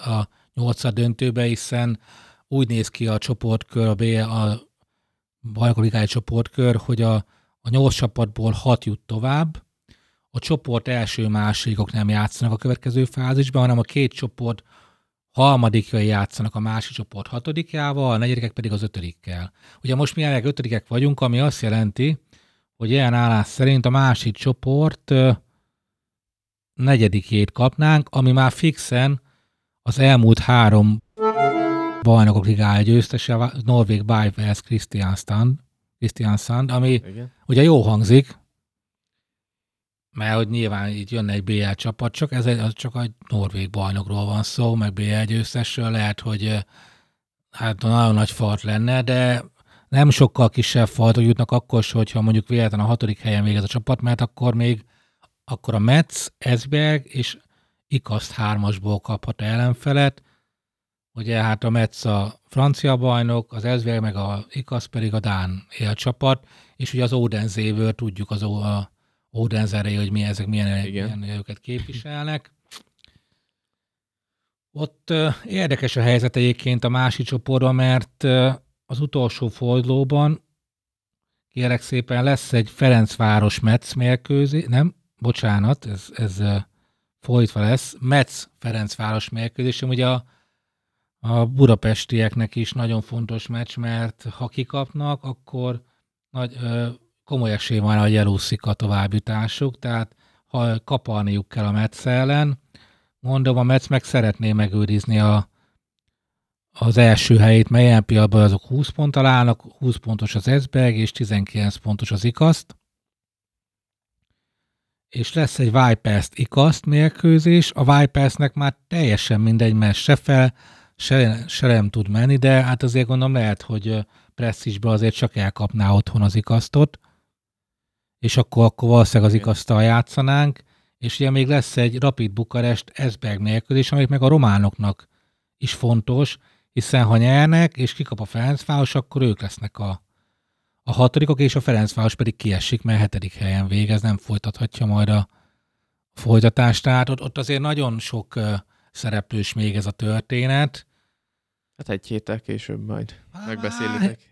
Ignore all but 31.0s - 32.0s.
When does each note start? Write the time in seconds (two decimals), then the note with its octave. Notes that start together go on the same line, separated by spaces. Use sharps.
31.20 A3 A4
31.37 C#3 F5
31.52 E4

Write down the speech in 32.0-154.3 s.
bajnokok ligája győztese, a Norvég Bajvers Christiansand, Christiansand, ami Igen. ugye jó hangzik, mert hogy nyilván itt jönne egy BL csapat, csak ez egy, az csak egy norvég bajnokról van szó, meg BL győztesről, lehet, hogy hát nagyon nagy fart lenne, de nem sokkal kisebb faltok jutnak akkor hogyha mondjuk véletlen a hatodik helyen végez a csapat, mert akkor még akkor a Metz, Esberg és Ikaszt hármasból kaphat ellenfelet. Ugye hát a Metz a francia bajnok, az Esberg meg a Ikaszt pedig a Dán élcsapat, és ugye az Odenzévől tudjuk az a Odenzerre, hogy mi ezek milyen, milyen őket képviselnek. Ott uh, érdekes a helyzet egyébként a másik csoportban, mert uh, az utolsó fordulóban kérek szépen lesz egy Ferencváros Metz mérkőzés, nem, bocsánat, ez, ez folytva lesz, Metz Ferencváros mérkőzés, ugye a, a budapestieknek is nagyon fontos meccs, mert ha kikapnak, akkor nagy, ö, komoly esély van, hogy elúszik a továbbjutásuk, tehát ha kapalniuk kell a Metz ellen, mondom, a Metz meg szeretné megőrizni a, az első helyét, mely ilyen pillanatban azok 20 ponttal állnak, 20 pontos az Esberg és 19 pontos az Ikaszt. És lesz egy Vipers Ikaszt mérkőzés. A Vipersnek már teljesen mindegy, mert se fel, se, se nem tud menni, de hát azért gondolom lehet, hogy presztisbe azért csak elkapná otthon az Ikasztot, és akkor, akkor valószínűleg az Ikasztal játszanánk, és ugye még lesz egy Rapid Bukarest Esberg mérkőzés, amelyik meg a románoknak is fontos, hiszen ha nyernek, és kikap a Ferencváros, akkor ők lesznek a, a hatodikok, és a Ferencváros pedig kiesik, mert hetedik helyen végez, nem folytathatja majd a folytatást. Tehát ott, ott azért nagyon sok uh, szereplős még ez a történet. Hát egy héttel később majd megbeszélitek.